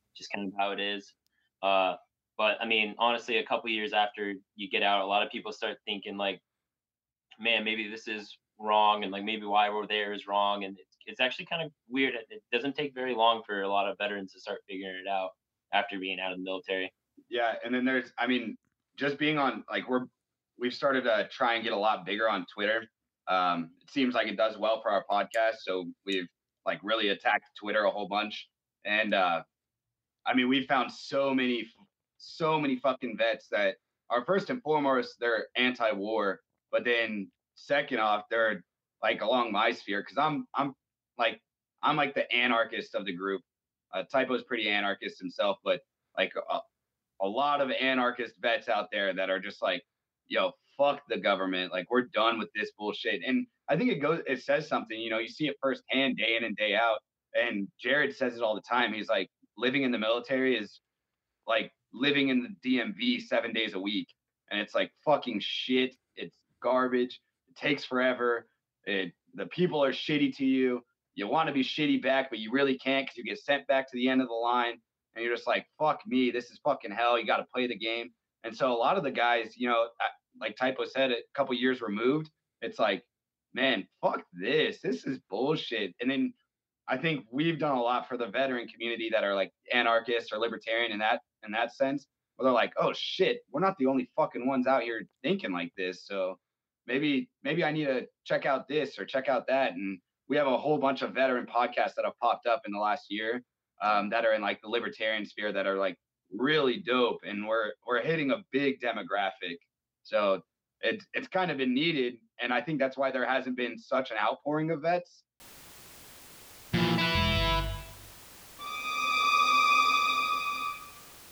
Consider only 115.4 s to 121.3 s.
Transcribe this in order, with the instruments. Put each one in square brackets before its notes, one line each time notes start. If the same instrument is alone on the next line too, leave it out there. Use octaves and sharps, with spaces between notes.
[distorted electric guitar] A#2 E3 [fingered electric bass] F3
[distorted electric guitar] E4 B4
[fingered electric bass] E1 G#3
G1
[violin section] D6 D#6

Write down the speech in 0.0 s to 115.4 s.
just kind of how it is. Uh, but I mean, honestly, a couple years after you get out, a lot of people start thinking like, man, maybe this is wrong, and like maybe why we're there is wrong, and it's, it's actually kind of weird. It doesn't take very long for a lot of veterans to start figuring it out after being out of the military. Yeah, and then there's, I mean, just being on like we're we've started to try and get a lot bigger on Twitter. Um, it seems like it does well for our podcast, so we've like really attacked Twitter a whole bunch. And uh, I mean, we found so many, so many fucking vets that are first and foremost they're anti-war, but then second off they're like along my sphere because I'm I'm like I'm like the anarchist of the group. Uh, Typo's pretty anarchist himself, but like a, a lot of anarchist vets out there that are just like yo, fuck the government. Like we're done with this bullshit. And I think it goes, it says something. You know, you see it firsthand, day in and day out. And Jared says it all the time. He's like, living in the military is like living in the DMV seven days a week, and it's like fucking shit. It's garbage. Takes forever. It the people are shitty to you. You want to be shitty back, but you really can't because you get sent back to the end of the line, and you're just like, fuck me. This is fucking hell. You got to play the game. And so a lot of the guys, you know, like Typo said, a couple years removed, it's like, man, fuck this. This is bullshit. And then I think we've done a lot for the veteran community that are like anarchists or libertarian in that in that sense. Where they're like, oh shit, we're not the only fucking ones out here thinking like this. So maybe maybe I need to check out this or check out that. And we have a whole bunch of veteran podcasts that have popped up in the last year um, that are in like the libertarian sphere that are like really dope, and we're we're hitting a big demographic. So it's it's kind of been needed, and I think that's why there hasn't been such an outpouring of vets